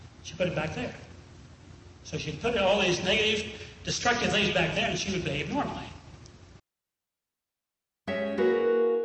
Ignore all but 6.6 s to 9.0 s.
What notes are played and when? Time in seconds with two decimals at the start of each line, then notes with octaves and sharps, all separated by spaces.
8.07 G#3 C#4 G4 C#5 E5
8.37 A#3 E4 F#4 G#4 A#4 B4